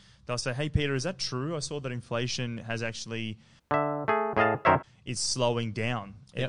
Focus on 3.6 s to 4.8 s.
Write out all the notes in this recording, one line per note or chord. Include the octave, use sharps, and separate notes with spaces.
D3 E5
A3 G#4
A2 G#4 D#5 F5 A5
F#2 D#3 A#4 C5 C#5 E5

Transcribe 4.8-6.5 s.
is slowing down. Yep.